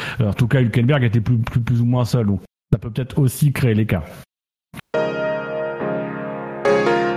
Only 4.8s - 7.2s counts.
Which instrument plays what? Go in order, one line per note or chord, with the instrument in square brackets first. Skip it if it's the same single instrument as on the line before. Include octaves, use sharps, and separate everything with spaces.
[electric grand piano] D#2 C#3 F3 G#3 A#4 D#5
D#2 C#3 F3 G#3
D#2 C#3 F3 G#3 G#4 C#5
F4 A#4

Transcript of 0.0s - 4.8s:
en tout cas Hülkenberg était plus, plus plus ou moins seul. Donc ça peut peut-être aussi créer l'écart.